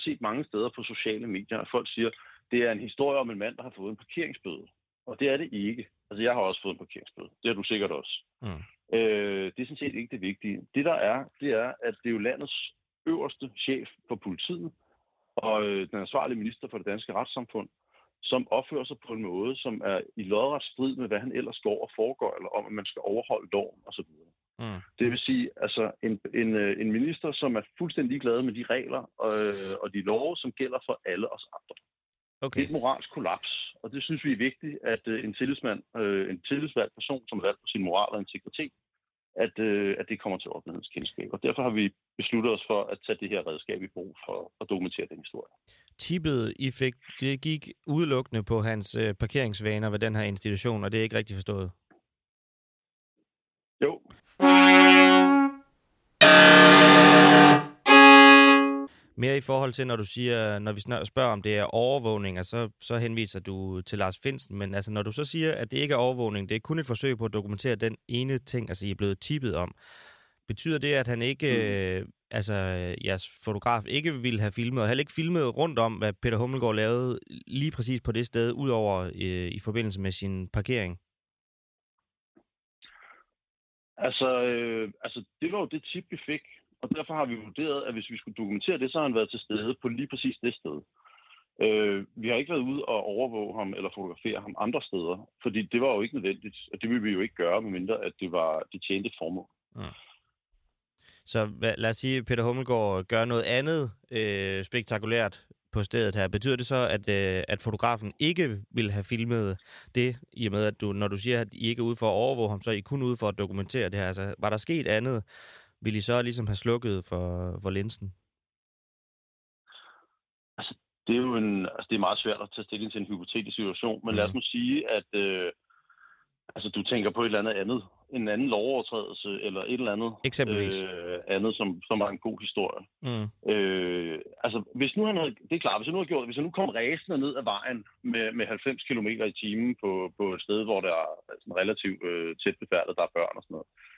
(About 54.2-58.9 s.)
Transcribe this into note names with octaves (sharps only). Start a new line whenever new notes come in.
F#3 C#4
D3 D#5
C#4 G#4